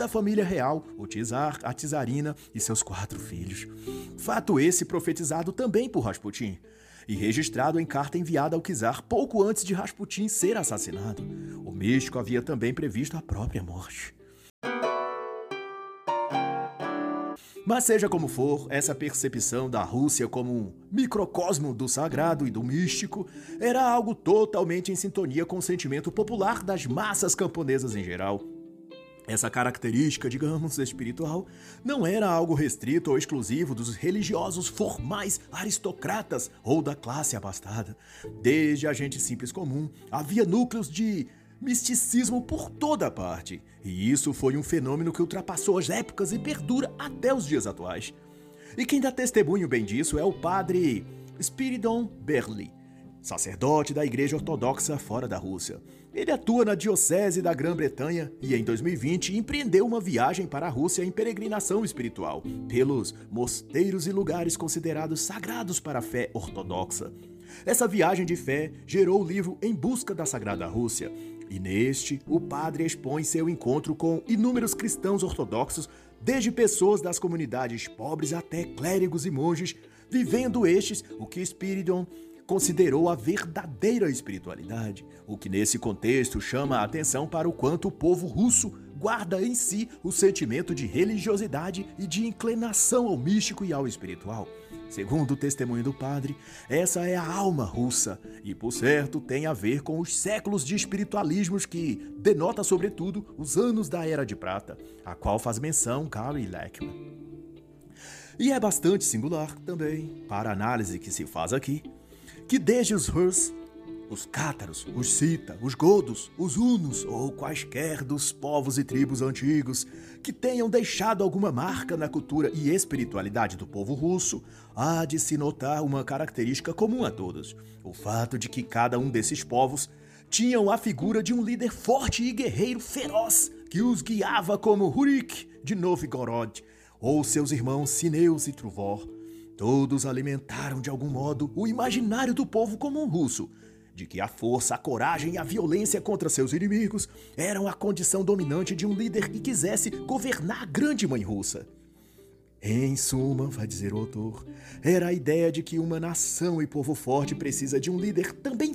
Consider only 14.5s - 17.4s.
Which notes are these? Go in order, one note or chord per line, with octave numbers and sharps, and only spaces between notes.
A#3 B3 G4
F#4 A4 B4 D5 E5
G4
F4 D5 A#5
C#3 F3 A#3 G5
F#3 A3 D4 E4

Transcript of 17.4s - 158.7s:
Mas seja como for, essa percepção da Rússia como um microcosmo do sagrado e do místico era algo totalmente em sintonia com o sentimento popular das massas camponesas em geral. Essa característica, digamos, espiritual, não era algo restrito ou exclusivo dos religiosos formais aristocratas ou da classe abastada. Desde a gente simples comum, havia núcleos de misticismo por toda parte, e isso foi um fenômeno que ultrapassou as épocas e perdura até os dias atuais. E quem dá testemunho bem disso é o padre Spiridon Berli, sacerdote da Igreja Ortodoxa fora da Rússia. Ele atua na Diocese da Grã-Bretanha e, em 2020, empreendeu uma viagem para a Rússia em peregrinação espiritual, pelos mosteiros e lugares considerados sagrados para a fé ortodoxa. Essa viagem de fé gerou o livro Em Busca da Sagrada Rússia, e neste o padre expõe seu encontro com inúmeros cristãos ortodoxos, desde pessoas das comunidades pobres até clérigos e monges, vivendo estes o que Spiridon considerou a verdadeira espiritualidade, o que nesse contexto chama a atenção para o quanto o povo russo guarda em si o sentimento de religiosidade e de inclinação ao místico e ao espiritual. Segundo o testemunho do padre, essa é a alma russa e, por certo, tem a ver com os séculos de espiritualismos que denota, sobretudo, os anos da Era de Prata, a qual faz menção Gary Lackman. E é bastante singular também, para a análise que se faz aqui, que desde os Hurs os cátaros, os cita, os godos, os hunos ou quaisquer dos povos e tribos antigos que tenham deixado alguma marca na cultura e espiritualidade do povo russo, há de se notar uma característica comum a todos: o fato de que cada um desses povos tinham a figura de um líder forte e guerreiro feroz que os guiava como Hurik de Novgorod, ou seus irmãos Sineus e Truvor. Todos alimentaram de algum modo o imaginário do povo comum russo, de que a força, a coragem e a violência contra seus inimigos eram a condição dominante de um líder que quisesse governar a grande mãe russa. Em suma, vai dizer o autor, era a ideia de que uma nação e povo forte precisa de um líder também